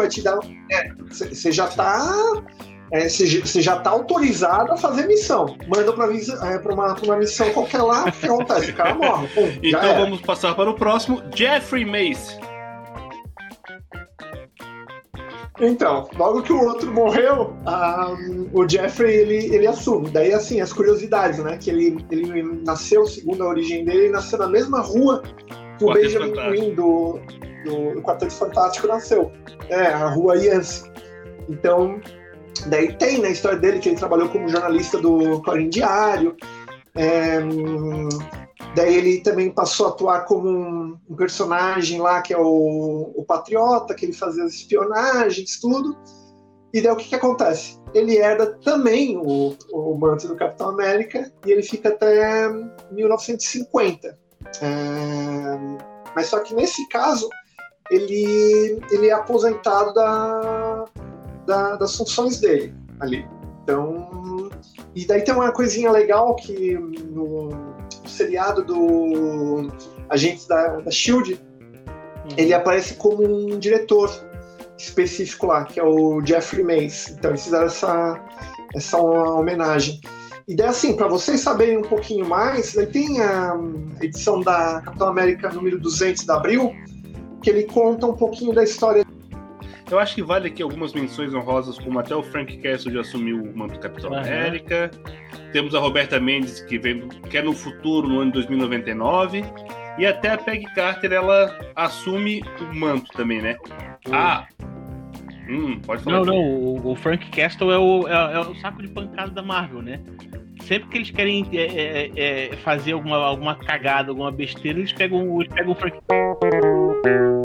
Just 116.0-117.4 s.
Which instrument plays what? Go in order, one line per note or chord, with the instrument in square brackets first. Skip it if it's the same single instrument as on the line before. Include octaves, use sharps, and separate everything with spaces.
[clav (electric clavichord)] F#3 [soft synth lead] A#4
[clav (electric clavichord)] F3 [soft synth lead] A4
[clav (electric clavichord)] E3
[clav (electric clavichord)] D#3 [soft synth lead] G#4
[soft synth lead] F#4
G#4
[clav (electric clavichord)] B2 [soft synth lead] G4
[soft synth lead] F#4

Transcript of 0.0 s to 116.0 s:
vai te dar... Você é, já tá é, você já está autorizado a fazer missão. Manda para é, uma, uma missão qualquer lá, o que acontece? O cara morre. Pum, então vamos passar para o próximo, Jeffrey Mace. Então, logo que o outro morreu, um, o Jeffrey ele, ele assume. Daí, assim, as curiosidades, né? Que ele, ele nasceu, segundo a origem dele, ele nasceu na mesma rua que o Benjamin Queen do, do, do Quarteto Fantástico nasceu. É, a rua Yancey. Então, daí tem na né, história dele que ele trabalhou como jornalista do Clarim Diário. É, Daí ele também passou a atuar como um, um personagem lá, que é o, o, Patriota, que ele fazia as espionagens, tudo. E daí o que, que acontece? Ele herda também o, o manto do Capitão América e ele fica até 1950. É, mas só que nesse caso, ele, ele é aposentado da, da, das funções dele ali. Então, e daí tem uma coisinha legal que no, seriado do Agentes da, da Shield, uhum. ele aparece como um diretor específico lá, que é o Jeffrey Mace. Então eles fizeram essa, essa homenagem. E daí, assim, para vocês saberem um pouquinho mais, daí tem a edição da Capitão América número 200 de abril, que ele conta um pouquinho da história eu acho que vale aqui algumas menções honrosas, como até o Frank Castle já assumiu o manto Capitão uhum. América. Temos a Roberta Mendes, que, vem, que é no futuro, no ano de 2099. E até a Peggy Carter, ela assume o manto também, né? Uhum. Ah, Hum, pode falar. Não, não, o, o, Frank Castle é o, é, é, o saco de pancada da Marvel, né? Sempre que eles querem é, é, é, fazer alguma, alguma cagada, alguma besteira, eles pegam, eles pegam o Frank